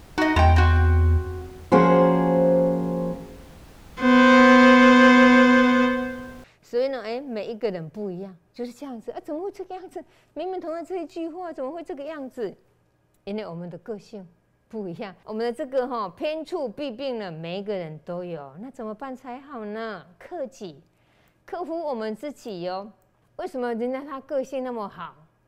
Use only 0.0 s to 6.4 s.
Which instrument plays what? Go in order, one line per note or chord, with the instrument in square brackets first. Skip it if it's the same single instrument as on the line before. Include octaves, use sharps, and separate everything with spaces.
[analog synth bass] D#4 [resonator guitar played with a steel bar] F#4 D#5
[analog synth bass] E2 [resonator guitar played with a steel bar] G#3 G5
[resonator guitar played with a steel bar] C4 F#4
[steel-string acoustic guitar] F3 A#3 C#4 F#4 G#4 C5
[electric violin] B3 C5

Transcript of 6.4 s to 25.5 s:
所以呢，哎，每一个人不一样，就是这样子啊。怎么会这个样子？明明同样这一句话，怎么会这个样子？因为我们的个性不一样，我们的这个哈偏处弊病呢，每一个人都有。那怎么办才好呢？克己，克服我们自己哟。为什么人家他个性那么好？